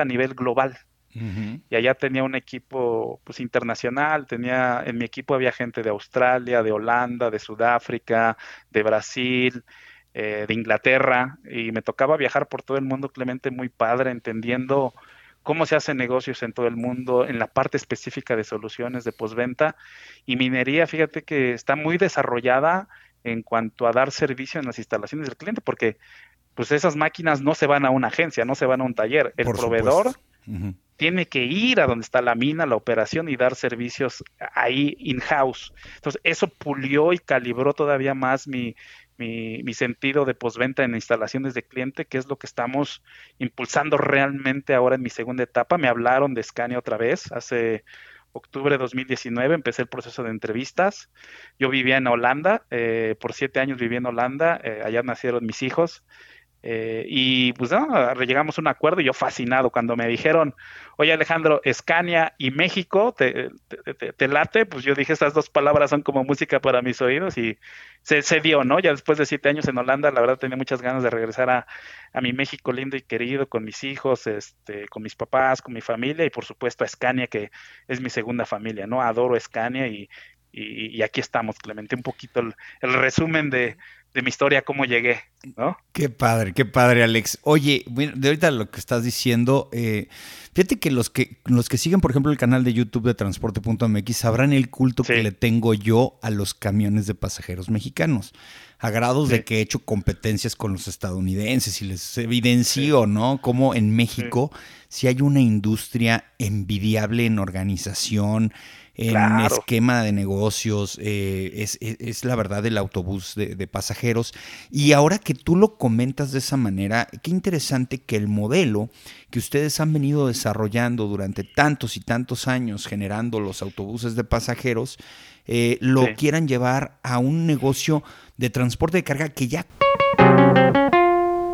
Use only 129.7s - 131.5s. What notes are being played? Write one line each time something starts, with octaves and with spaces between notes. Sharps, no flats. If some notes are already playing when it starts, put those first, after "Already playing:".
C#5
C#5
C3 F#3 C4 G#4
C#4
C4
C#4
F4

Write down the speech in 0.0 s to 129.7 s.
nivel global. Y allá tenía un equipo pues internacional, tenía en mi equipo había gente de Australia, de Holanda, de Sudáfrica, de Brasil, eh, de Inglaterra y me tocaba viajar por todo el mundo, Clemente, muy padre, entendiendo cómo se hacen negocios en todo el mundo, en la parte específica de soluciones de postventa y minería, fíjate que está muy desarrollada en cuanto a dar servicio en las instalaciones del cliente, porque pues esas máquinas no se van a una agencia, no se van a un taller. El proveedor tiene que ir a donde está la mina, la operación y dar servicios ahí in-house. Entonces, eso pulió y calibró todavía más mi, mi, sentido de posventa en instalaciones de cliente, que es lo que estamos impulsando realmente ahora en mi segunda etapa. Me hablaron de Scania otra vez hace octubre de 2019 empecé el proceso de entrevistas. Yo vivía en Holanda, eh, por siete años viví en Holanda, eh, allá nacieron mis hijos eh, y pues no, llegamos a un acuerdo y yo fascinado cuando me dijeron, oye Alejandro, Escania y México, ¿te, te, late? Pues yo dije, estas dos palabras son como música para mis oídos y se, se, dio, ¿no? Ya después de siete años en Holanda, la verdad tenía muchas ganas de regresar a, a, mi México lindo y querido, con mis hijos, este, con mis papás, con mi familia y por supuesto a Escania, que es mi segunda familia, ¿no? Adoro Escania y, y, aquí estamos, Clemente, un poquito el resumen de de mi historia, cómo llegué, ¿no? Qué padre, qué padre, Alex. Oye, de ahorita lo que estás diciendo, eh, fíjate que los que los que siguen, por ejemplo, el canal de YouTube de Transporte.mx sabrán el culto que le tengo yo a los camiones de pasajeros mexicanos. A grados de que he hecho competencias con los estadounidenses y les evidencio, ¿no? Como en México si hay una industria envidiable en organización, en esquema de negocios, eh, es, la verdad el autobús de, de, pasajeros. Y ahora que tú lo comentas de esa manera, qué interesante que el modelo que ustedes han venido desarrollando durante tantos y tantos años generando los autobuses de pasajeros, eh, lo quieran llevar a un negocio de transporte de carga que ya